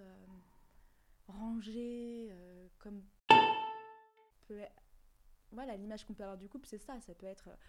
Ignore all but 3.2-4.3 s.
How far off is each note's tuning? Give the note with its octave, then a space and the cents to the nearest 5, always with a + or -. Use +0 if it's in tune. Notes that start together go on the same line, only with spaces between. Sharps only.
A4 +0 A5 +0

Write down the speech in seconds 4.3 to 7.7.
peut voilà l'image qu'on peut avoir du couple c'est ça ça peut être